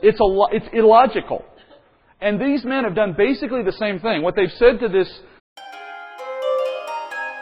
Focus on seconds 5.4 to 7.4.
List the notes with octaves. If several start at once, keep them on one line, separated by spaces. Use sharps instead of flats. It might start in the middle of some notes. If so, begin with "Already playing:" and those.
G5
F4 G#4
C4 C5
D5
F5
F4 G#4 D#5
A#5
C4 G#5